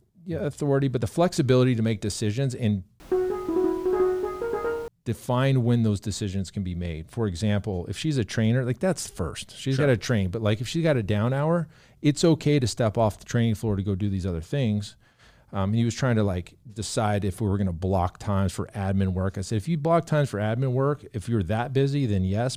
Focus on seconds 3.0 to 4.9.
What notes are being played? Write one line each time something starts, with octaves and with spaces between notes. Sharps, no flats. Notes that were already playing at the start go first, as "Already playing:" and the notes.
F#4
G#4
E4
F#4
E4
F#4
G#4
F#4
G#4
A#4
G#4
A#4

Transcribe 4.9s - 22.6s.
define when those decisions can be made. For example, if she's a trainer, like that's first. She's Sure. got to train, but like if she's got a down hour, it's okay to step off the training floor to go do these other things. Um, he was trying to like decide if we were going to block times for admin work. I said, if you block times for admin work, if you're that busy, then yes.